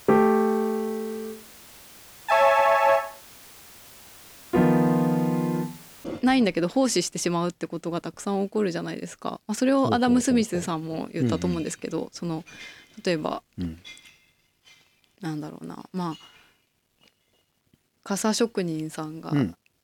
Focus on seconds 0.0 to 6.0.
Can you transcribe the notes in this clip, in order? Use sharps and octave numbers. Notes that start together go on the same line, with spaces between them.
A3 G4
C#5 E5 G#5 A5
D#3 F3 B3 F4